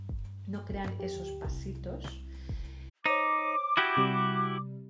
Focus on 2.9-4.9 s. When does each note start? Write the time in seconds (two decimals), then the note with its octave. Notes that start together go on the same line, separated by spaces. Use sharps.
3.06 D#4 C5 C#5 D6
3.77 E4 F#4 G4 D#6 G6 G#6
3.97 C3 G3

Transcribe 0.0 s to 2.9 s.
no crean esos pasitos